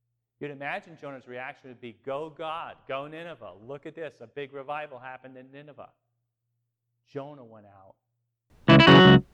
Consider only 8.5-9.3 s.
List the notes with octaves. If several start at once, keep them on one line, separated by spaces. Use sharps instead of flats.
C#2 E3 E4
E4
C#3 E3 F#3 F#4
C#2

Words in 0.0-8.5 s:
You'd imagine Jonah's reaction would be, Go God, go Nineveh. Look at this. A big revival happened in Nineveh. Jonah went out